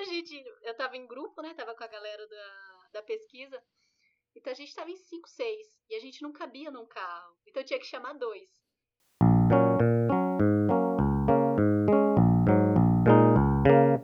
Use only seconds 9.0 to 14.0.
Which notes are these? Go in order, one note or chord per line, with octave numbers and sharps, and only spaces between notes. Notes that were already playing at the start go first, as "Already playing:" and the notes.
A#1
A#2 F#3 C#4
A#2
F#3 C#4
G#2
F#3 A#3 C#4
C#2
C#3 A#3 C#4
G#2
G#3 C#4
A#1
G#2 F#3
A#1
A#2 G#3 D#4
C#2
C#3 A#3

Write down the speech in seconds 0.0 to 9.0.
a gente. Eu tava em grupo, né? Tava com a galera da, da pesquisa. Então a gente tava em 5, 6. E a gente não cabia num carro. Então tinha que chamar dois.